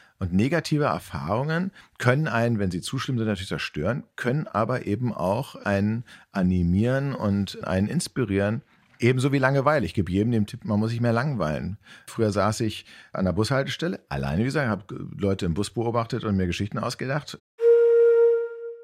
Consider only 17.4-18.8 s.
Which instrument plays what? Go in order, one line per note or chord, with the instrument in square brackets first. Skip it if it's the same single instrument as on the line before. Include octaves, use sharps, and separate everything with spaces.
[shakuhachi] A#4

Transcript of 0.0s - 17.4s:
und negative Erfahrungen können einen, wenn sie zu schlimm sind, natürlich zerstören, können aber eben auch einen animieren und einen inspirieren, Ebenso wie Langeweile. Ich gebe jedem den Tipp, man muss sich mehr langweilen. Früher saß ich an der Bushaltestelle, alleine wie gesagt, habe Leute im Bus beobachtet und mir Geschichten ausgedacht.